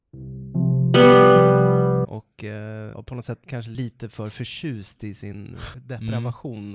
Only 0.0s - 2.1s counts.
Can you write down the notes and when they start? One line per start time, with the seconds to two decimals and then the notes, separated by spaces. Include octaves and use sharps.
0.14 C2
0.55 C3 F3
0.94 C2 G3 B3
1.35 C3 F3
1.75 C2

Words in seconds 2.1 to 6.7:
Och, uh, och, på något sätt kanske lite för förtjust i sin depravation.